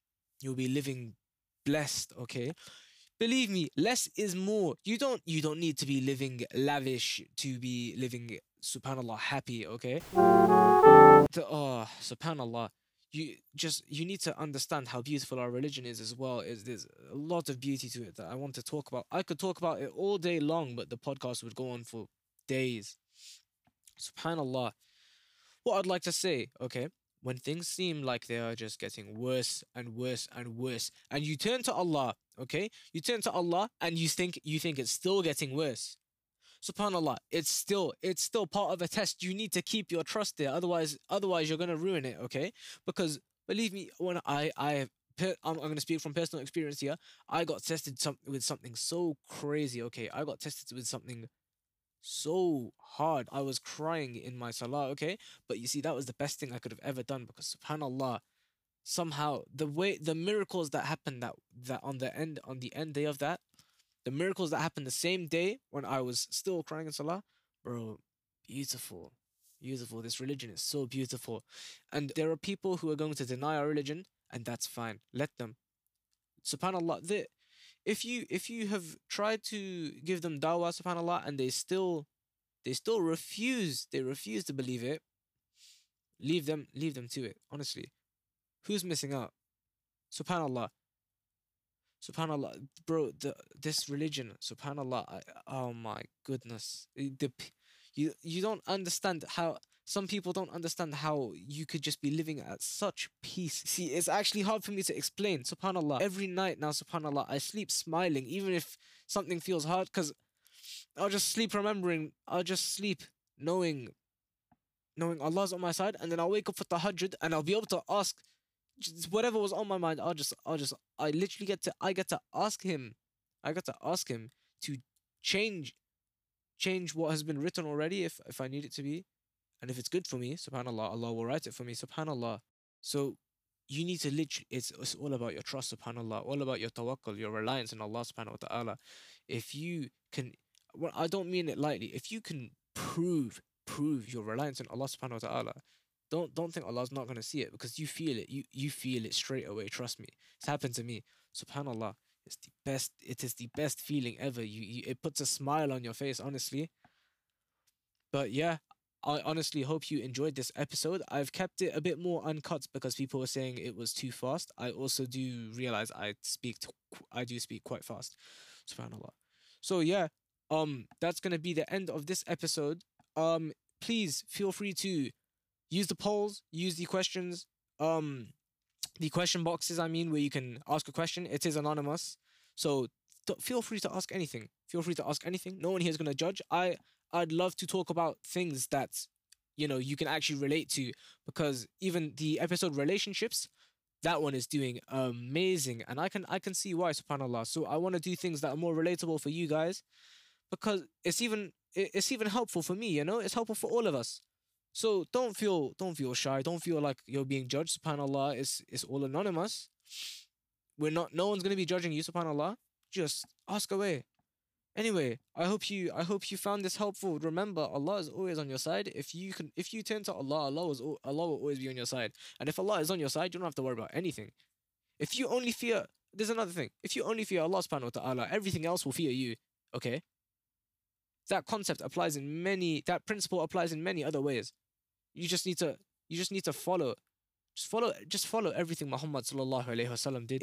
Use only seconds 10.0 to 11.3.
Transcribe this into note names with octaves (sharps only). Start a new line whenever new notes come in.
A2 F#3 F4 G4
F#4 G#4
F2 D3 G3 G4 A4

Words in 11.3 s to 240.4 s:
To, oh, subhanallah. You just you need to understand how beautiful our religion is as well. Is there's a lot of beauty to it that I want to talk about. I could talk about it all day long, but the podcast would go on for days. Subhanallah. What I'd like to say, okay, when things seem like they are just getting worse and worse and worse and you turn to Allah okay? You turn to Allah and you think you think it's still getting worse. Subhanallah it's still it's still part of a test. You need to keep your trust there otherwise otherwise you're going to ruin it okay? Because believe me when I I I'm, going to speak from personal experience here. I got tested some, with something so crazy okay? I got tested with something so hard. I was crying in my salah, okay? But you see, that was the best thing I could have ever done because subhanAllah, somehow the way the miracles that happened that that on the end on the end day of that, the miracles that happened the same day when I was still crying in salah, bro, beautiful. Beautiful. This religion is so beautiful. And there are people who are going to deny our religion, and that's fine. Let them. SubhanAllah, the if you if you have tried to give them dawah subhanallah and they still they still refuse they refuse to believe it leave them leave them to it honestly who's missing out subhanallah Subhanallah, bro. The this religion, Subhanallah. I, oh my goodness, the you you don't understand how some people don't understand how you could just be living at such peace. See, it's actually hard for me to explain. Subhanallah. Every night now, Subhanallah, I sleep smiling, even if something feels hard, because I'll just sleep remembering. I'll just sleep knowing, knowing Allah's on my side, and then I'll wake up for tahajjud, and I'll be able to ask whatever was on my mind. I'll just, I'll just, I literally get to, I get to ask him, I get to ask him to change, change what has been written already, if if I need it to be, and if it's good for me, Subhanallah, Allah will write it for me, Subhanallah. So you need to literally it's, it's all about your trust subhanallah all about your tawakkul your reliance on allah subhanahu wa ta'ala. If you can well i don't mean it lightly if you can prove prove your reliance on allah subhanahu wa ta'ala don't don't think allah's not going to see it because you feel it you you feel it straight away trust me. It's happened to me subhanallah it's the best it is the best feeling ever you, you it puts a smile on your face honestly. But yeah I honestly hope you enjoyed this episode. I've kept it a bit more uncut because people were saying it was too fast. I also do realize I speak to, I do speak quite fast. So yeah, um that's going to be the end of this episode. Um please feel free to use the polls, use the questions, um the question boxes I mean where you can ask a question. It is anonymous. So d- feel free to ask anything. Feel free to ask anything. No one here is going to judge. I I'd love to talk about things that you know you can actually relate to because even the episode relationships that one is doing amazing and I can I can see why subhanallah. So I want to do things that are more relatable for you guys because it's even it's even helpful for me you know? It's helpful for all of us. So don't feel don't feel shy. Don't feel like you're being judged subhanallah. It's it's all anonymous. We're not no one's going to be judging you subhanallah. Just ask away Anyway, I hope you I hope you found this helpful. Remember, Allah is always on your side. If you can if you turn to Allah, Allah is Allah will always be on your side. And if Allah is on your side, you don't have to worry about anything. If you only fear there's another thing. If you only fear Allah subhanahu wa ta'ala, everything else will fear you. Okay? That concept applies in many that principle applies in many other ways. You just need to you just need to follow just follow just follow everything Muhammad sallallahu alaihi wasallam did.